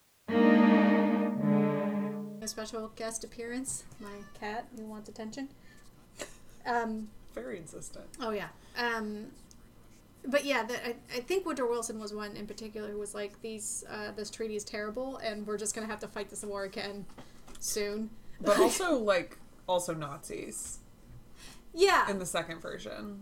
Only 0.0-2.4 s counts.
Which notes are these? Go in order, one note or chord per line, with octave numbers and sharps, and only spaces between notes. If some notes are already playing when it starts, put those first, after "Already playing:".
G#3 A#3 D4 D#4
D3 G#3